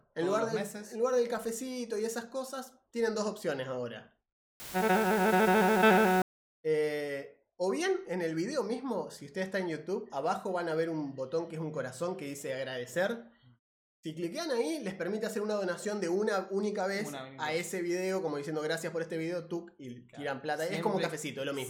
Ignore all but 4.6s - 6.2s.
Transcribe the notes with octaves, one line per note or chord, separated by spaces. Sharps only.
F#3
A3
F#3
A3
F#3
A3
F#3
A3
F#3
A3
F#3
A3
F#3
A3
F#3
A3
F#3
A3
F#3